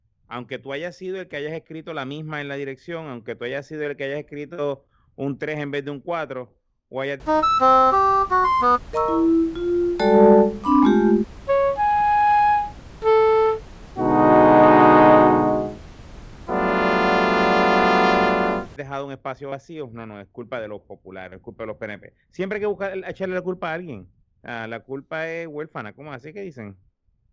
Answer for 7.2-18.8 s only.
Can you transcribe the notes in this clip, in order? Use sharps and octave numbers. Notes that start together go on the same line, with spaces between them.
D#4
E6
C4
G4
F#4
C6
B3
A#4 D#5 A#5 C#6 E6
E4
F4
G3 G#3 F#4 A4 D5 A5
C4 D4 B5 D6
G#3 A3 F4 G4
C#5
G#5
A4
B2 D3 G#3 D#4 F#4
F#3 G3 A3 B3 D4 F4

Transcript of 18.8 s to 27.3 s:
dejado un espacio vacío, no, no, es culpa de los populares, es culpa de los PNP. Siempre hay que buscar echarle la culpa a alguien. Ah, la culpa es huérfana, ¿cómo así que dicen?